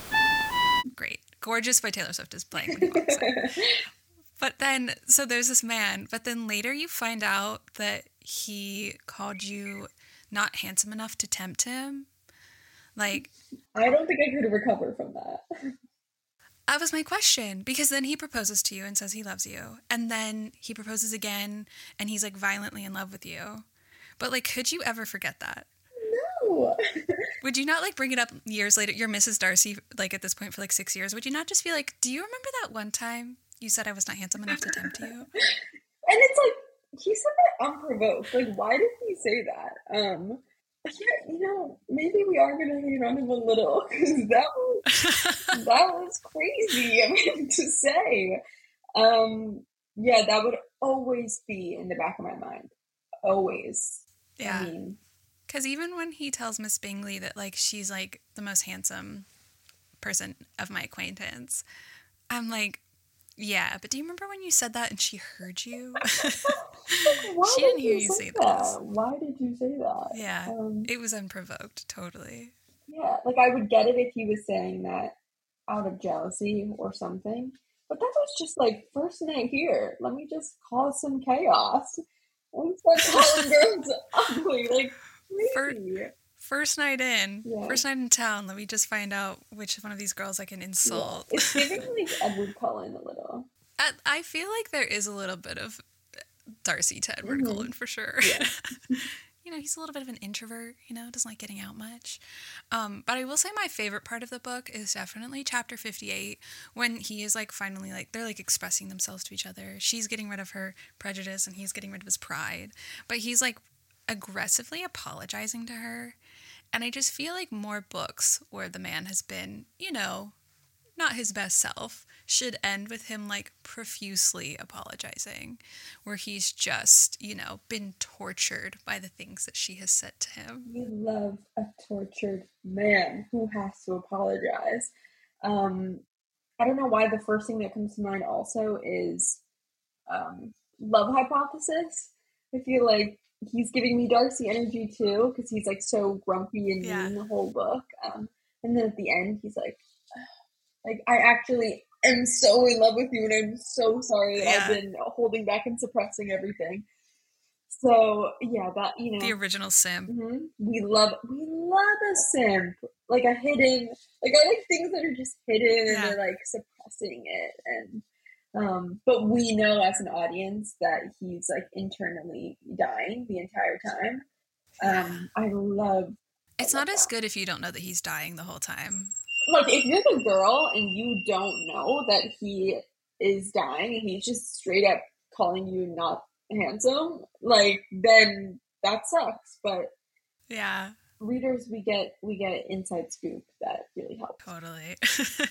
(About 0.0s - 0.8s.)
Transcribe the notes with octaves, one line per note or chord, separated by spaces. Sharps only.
A5
B5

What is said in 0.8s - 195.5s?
Great, gorgeous by Taylor Swift is playing when he walks in. But then, so there's this man, but then later you find out that he called you not handsome enough to tempt him. Like, I don't think I could recover from that. That was my question because then he proposes to you and says he loves you. And then he proposes again and he's like violently in love with you. But like, could you ever forget that? No. Would you not like bring it up years later? You're Mrs. Darcy, like at this point for like six years. Would you not just be like, do you remember that one time you said I was not handsome enough to tempt you? And it's like he said that unprovoked. Like, why did he say that? Um, you know, maybe we are gonna hate on him a little because that was that was crazy I mean, to say. Um, yeah, that would always be in the back of my mind. Always. I yeah. mean, Because even when he tells Miss Bingley that like she's like the most handsome person of my acquaintance, I'm like, yeah, but do you remember when you said that and she heard you? She didn't did hear you say say that? this. Why did you say that? yeah, Um, it was unprovoked, totally. Yeah, like I would get it if he was saying that out of jealousy or something. But that was just like first night here. Let me just cause some chaos. Let me start calling girls ugly, like crazy. First night in, Yeah. first night in town. Let me just find out which one of these girls I can Yeah. insult. It's giving like Edward Cullen a little. I, I feel like there is a little bit of Darcy to Edward Mhm. Cullen for sure. Yeah. you know, he's a little bit of an introvert, you know, doesn't like getting out much. Um, but I will say my favorite part of the book is definitely chapter 58 when he is like finally like they're like expressing themselves to each other. She's getting rid of her prejudice and he's getting rid of his pride. But he's like aggressively apologizing to her. And I just feel like more books where the man has been, you know, not his best self should end with him like profusely apologizing, where he's just, you know, been tortured by the things that she has said to him. We love a tortured man who has to apologize. Um, I don't know why the first thing that comes to mind also is um, love hypothesis. I feel like he's giving me Darcy energy too because he's like so grumpy and Yeah. mean the whole book. Um, and then at the end, he's like, like I actually am so in love with you, and I'm so sorry that I've been holding back and suppressing everything. So yeah, that you know, The original Sim. Mhm. We love we love a simp, like a hidden, like I like things that are just hidden and they're like suppressing it, and um, but we know as an audience that he's like internally dying the entire time. Um, I love It's love not as good if you don't know that he's dying the whole time. like if you're the girl and you don't know that he is dying and he's just straight up calling you not handsome, like then that sucks. But Yeah, readers we get we get inside scoop that really helps totally.